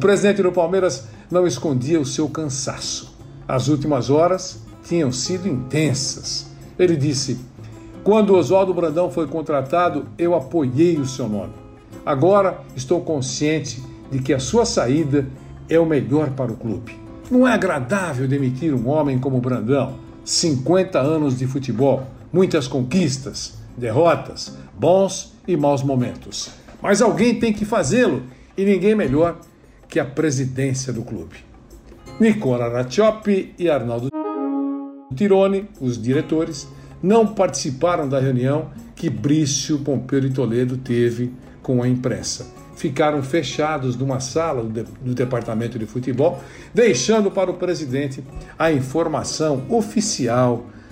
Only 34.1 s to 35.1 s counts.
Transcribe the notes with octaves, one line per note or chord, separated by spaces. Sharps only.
D#4
G#4
C#4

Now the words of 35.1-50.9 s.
Tironi, os diretores, não participaram da reunião que Brício Pompeu de Toledo teve com a imprensa. Ficaram fechados numa sala do, do departamento de futebol, deixando para o presidente a informação oficial